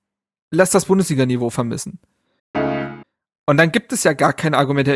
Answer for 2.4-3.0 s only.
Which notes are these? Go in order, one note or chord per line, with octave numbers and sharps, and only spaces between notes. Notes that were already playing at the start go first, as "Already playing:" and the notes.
C#2 C#3 A3 D#4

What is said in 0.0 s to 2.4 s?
lässt das Bundesliga-Niveau vermissen.